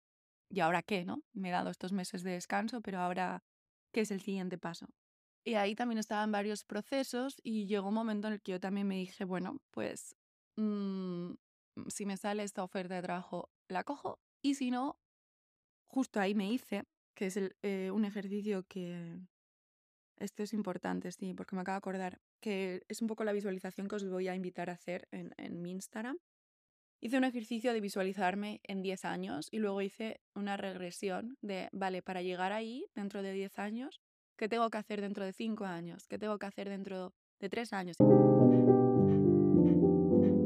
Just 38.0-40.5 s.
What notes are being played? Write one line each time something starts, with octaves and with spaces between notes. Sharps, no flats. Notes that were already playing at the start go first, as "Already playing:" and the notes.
Already playing: C3 D#3 G#3 D4 C5
G4
B2 B3 D4
G4
G2 D3 G3
F4
F2 D#3 B3 D4
G4
G2 F3 G#3 B3